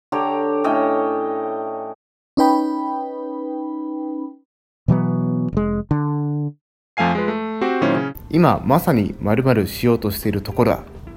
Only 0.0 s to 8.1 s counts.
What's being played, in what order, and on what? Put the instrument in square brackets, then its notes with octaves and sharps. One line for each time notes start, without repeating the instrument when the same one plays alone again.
[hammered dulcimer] D3 G4 C#5 A#5
A2 C#4 D#5 G5
[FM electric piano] C#4 D#4 B4 G5 B5
[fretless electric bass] B2 E3 F#3 B3
F1 G#3
D3
[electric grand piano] F2 F3 A3 F5 G#5 C7
G#3 F4 B4
A3
C4 F#4 G4 C5
A#2 D#3 F#3 C#4 E4 C5
C#3 C#4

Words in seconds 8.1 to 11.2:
今まさに〇〇しようとしているところだ